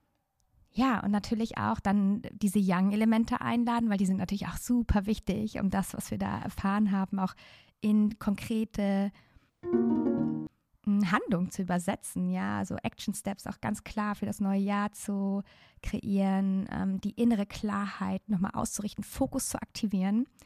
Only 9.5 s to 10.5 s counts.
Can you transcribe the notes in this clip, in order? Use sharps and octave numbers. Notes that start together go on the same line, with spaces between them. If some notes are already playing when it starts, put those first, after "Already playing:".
F4
A#3 F#4
D#4
A#3
C#4
D#3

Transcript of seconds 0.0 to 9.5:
Ja, und natürlich auch dann diese Young-Elemente einladen, weil die sind natürlich auch super wichtig, um das, was wir da erfahren haben, auch in konkrete